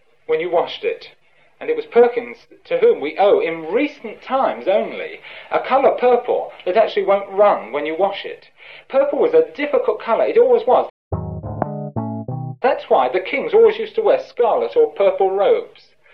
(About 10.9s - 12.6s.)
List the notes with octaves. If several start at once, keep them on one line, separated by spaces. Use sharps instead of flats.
E2 G#2 D#3 F#3
D#1 D2 G#2
D3 G#3
A2 A3 B3 C#4
B2 D#3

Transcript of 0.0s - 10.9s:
when you washed it. And it was Perkins to whom we owe, in recent times only, a colour purple that actually won't run when you wash it. Purple was a difficult colour. It always was.